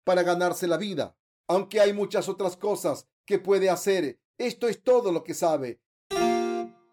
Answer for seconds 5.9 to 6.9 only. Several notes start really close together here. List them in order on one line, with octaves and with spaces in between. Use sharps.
G4 F4 A#3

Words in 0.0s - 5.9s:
para ganarse la vida. Aunque hay muchas otras cosas que puede hacer, esto es todo lo que sabe.